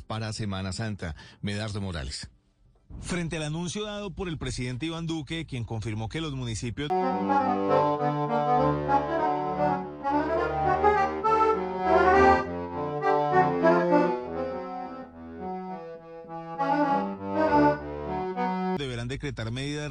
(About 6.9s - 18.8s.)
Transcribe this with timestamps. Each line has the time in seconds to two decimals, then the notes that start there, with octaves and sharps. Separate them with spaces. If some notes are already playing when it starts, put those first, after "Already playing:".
Already playing: F#3
7.02 C4
7.09 G2
7.28 C#4
7.37 G2 C4
7.46 B3
7.68 D3 C4
7.98 D3 B3
8.28 D3 A#3
8.46 B3
8.57 D2 C4
8.87 D3 C#4
9.08 E4
9.17 F#3 D#4
9.46 D2
9.57 D4
9.69 C#4
9.76 D2
10.03 D2 C#4
10.11 D4
10.18 D#4
10.27 E4
10.35 D#3 F4
10.65 D#2 F#4
10.83 G#4
10.94 D#2 G4
11.24 D#2 A4
11.54 F#3
11.83 D#2 E4
11.94 F4
12.03 F#4
12.13 F2 G4
12.43 F2
12.73 D3
13.01 D3 G4
13.31 F2 F#4
13.61 F3 E4
13.69 F4
13.76 E4
13.90 B2 D4
14.21 E2
14.35 C4
14.50 F#3
14.80 E2
15.09 E2
15.39 F#3
15.69 E3
15.98 E3
16.28 E3
16.58 E3 C#4
16.70 D4
16.81 C#4
16.87 G2
17.17 G2
17.35 D#4
17.46 D2 D4
17.76 D2
18.06 F#3
18.35 F#3 B3